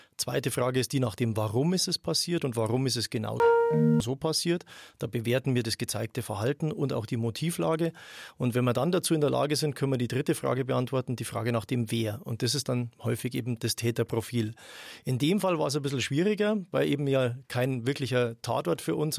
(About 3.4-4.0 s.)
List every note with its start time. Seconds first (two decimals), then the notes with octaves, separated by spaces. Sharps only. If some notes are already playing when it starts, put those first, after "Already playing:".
Already playing: A#4
3.71 D#3 A#3